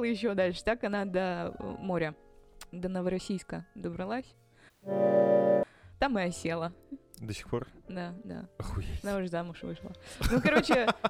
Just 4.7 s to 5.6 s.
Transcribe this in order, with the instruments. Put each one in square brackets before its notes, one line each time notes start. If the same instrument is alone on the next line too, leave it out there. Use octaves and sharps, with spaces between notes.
[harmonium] A#2 C#3 G3